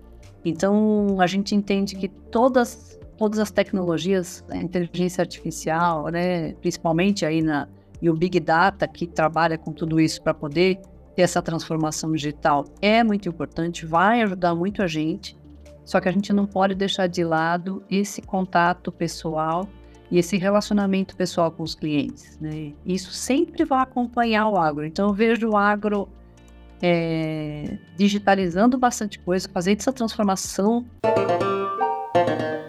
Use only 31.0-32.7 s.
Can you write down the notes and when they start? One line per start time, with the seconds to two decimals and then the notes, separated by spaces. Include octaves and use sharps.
31.04 A3 A#4 D5 A5
31.16 G3
31.29 F3
31.40 G3
31.78 A4 C5 G5 A#5
32.15 F3
32.27 D#3
32.39 D#3
32.52 D5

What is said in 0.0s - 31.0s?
Então, a gente entende que todas, todas as tecnologias, a inteligência artificial, né, principalmente aí na, e o Big Data, que trabalha com tudo isso para poder ter essa transformação digital, é muito importante, vai ajudar muito a gente. Só que a gente não pode deixar de lado esse contato pessoal e esse relacionamento pessoal com os clientes. Né? Isso sempre vai acompanhar o agro. Então, eu vejo o agro é, digitalizando bastante coisa, fazendo essa transformação